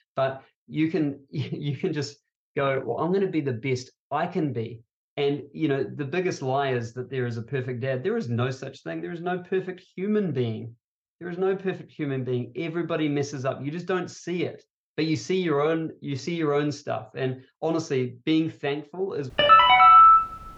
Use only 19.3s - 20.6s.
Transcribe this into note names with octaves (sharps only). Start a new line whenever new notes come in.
D5
E6
B5
F#5
E6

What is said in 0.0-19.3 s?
But you can you can just go well i'm going to be the best i can be. And you know the biggest lie is that there is a perfect dad. There is no such thing. There is no perfect human being. There is no perfect human being. Everybody messes up. You just don't see it but you see your own you see your own stuff and honestly being thankful is